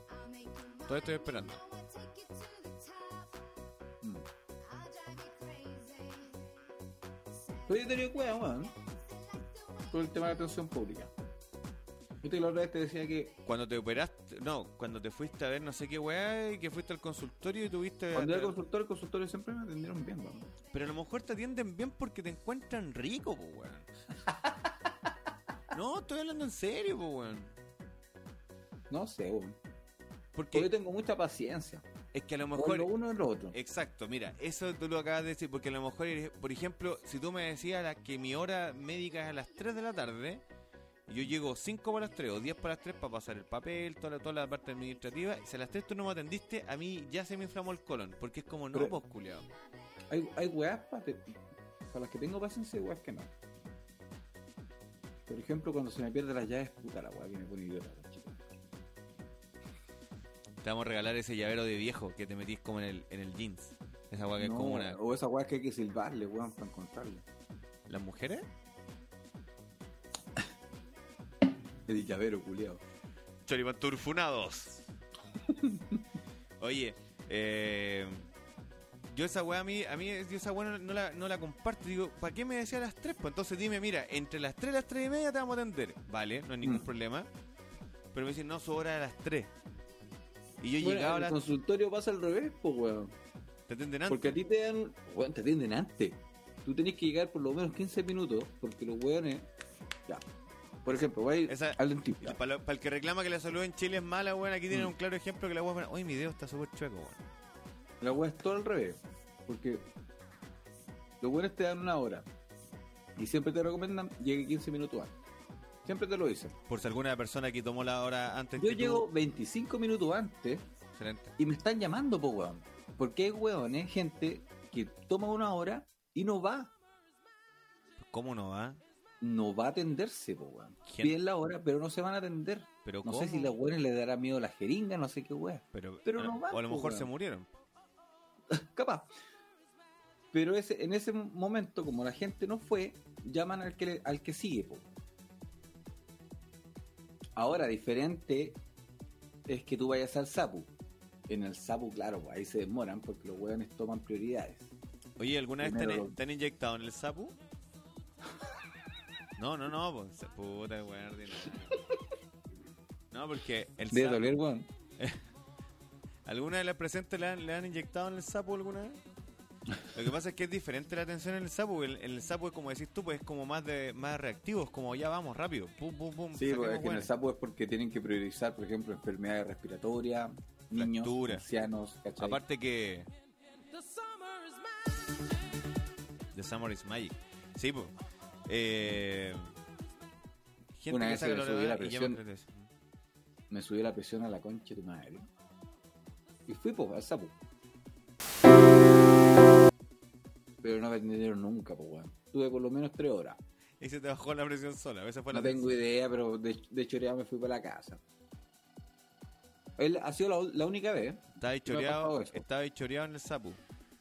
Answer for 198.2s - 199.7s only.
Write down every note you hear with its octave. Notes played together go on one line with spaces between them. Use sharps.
C3 F#3 C4 E4
C3 F#3 C4 E4